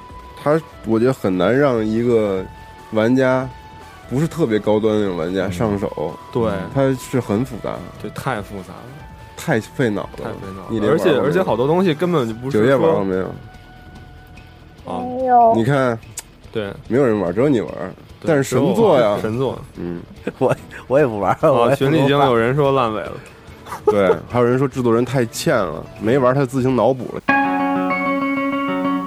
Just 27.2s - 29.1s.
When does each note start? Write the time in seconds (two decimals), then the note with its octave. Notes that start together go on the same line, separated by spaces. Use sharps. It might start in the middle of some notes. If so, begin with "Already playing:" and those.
27.29 C#4 G#5
27.45 F#3
27.60 C#4
27.76 F#3
27.90 C#4 C#5
28.06 C#4
28.22 C#4
28.37 C#4
28.52 C#4
28.68 F#3
28.85 C#4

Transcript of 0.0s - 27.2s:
它我觉得很难让一个玩家不是特别高端那种玩家上手，对。它是很复杂，对，太复杂了，太费脑太了，费脑你，而且而且好多东西根本就不是九月玩过没有？啊，没有。你看，对，没有人玩，只有你玩，但是神作呀，神作。嗯，我我也不玩，我啊！群里已经有人说烂尾了，对，还有人说制作人太欠了，没玩他自行脑补了。